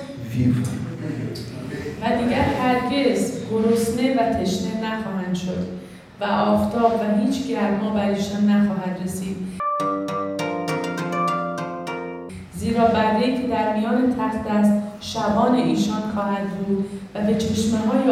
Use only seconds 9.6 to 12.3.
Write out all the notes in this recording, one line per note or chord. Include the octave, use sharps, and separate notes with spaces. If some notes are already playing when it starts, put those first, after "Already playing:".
Already playing: D5
G2
G2
F3 A#4
F2 A#4
F5
F3 C5
D5
F2 F5
F3 C5
F2 A#4